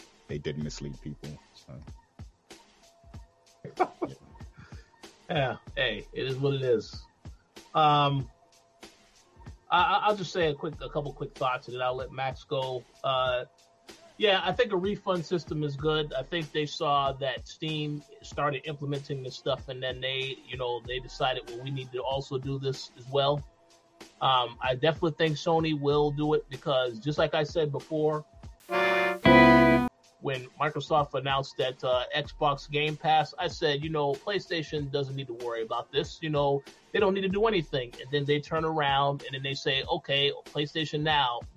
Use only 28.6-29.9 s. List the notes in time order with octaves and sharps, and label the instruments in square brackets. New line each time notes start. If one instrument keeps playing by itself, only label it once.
[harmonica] F#3 F4 D5
[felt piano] C#2 C5 [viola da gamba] B3 [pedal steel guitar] E4 [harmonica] B4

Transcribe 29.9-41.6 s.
when Microsoft announced that uh, Xbox Game Pass, I said, you know, PlayStation doesn't need to worry about this. You know, they don't need to do anything. And then they turn around and then they say, okay, PlayStation Now,